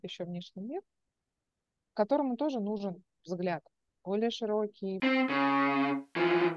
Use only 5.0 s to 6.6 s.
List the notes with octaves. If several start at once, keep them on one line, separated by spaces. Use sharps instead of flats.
C4
C#3
E3 F3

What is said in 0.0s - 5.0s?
еще внешний мир, которому тоже нужен взгляд более широкий,